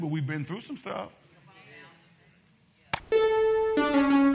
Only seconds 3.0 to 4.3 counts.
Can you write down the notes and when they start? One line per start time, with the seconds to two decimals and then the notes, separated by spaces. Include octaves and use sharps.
3.12 A4
3.77 D4
3.94 C#4
4.10 C#4